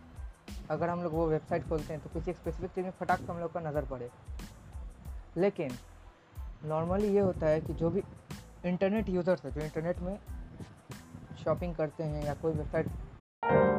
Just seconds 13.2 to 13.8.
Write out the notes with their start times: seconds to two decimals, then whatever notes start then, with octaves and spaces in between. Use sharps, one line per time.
13.43 A#4
13.49 D2 D3 G3 C5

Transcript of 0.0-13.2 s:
अगर हम लोग वो वेबसाइट खोलते हैं तो किसी स्पेसिफिक चीज़ में फटाक से हम लोग का नज़र पड़े। लेकिन नॉर्मली ये होता है कि जो भी इंटरनेट यूज़र्स है, जो इंटरनेट में शॉपिंग करते हैं, या कोई वेबसाइट